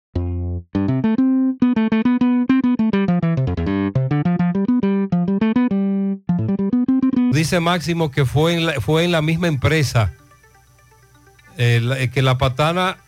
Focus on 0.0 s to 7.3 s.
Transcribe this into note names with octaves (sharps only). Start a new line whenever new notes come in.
F2
G2
C3
A3
C4
B3
A3
A3
B3
B3
C4
B3
A3
G3
F3
E3
C3
F2
E2
G2
C3
D3
F3
F3
G3
B3
G3
F3
G3
A3
B3
G3
F3
A2
G3
G3
B3
C4
C4
C4
B3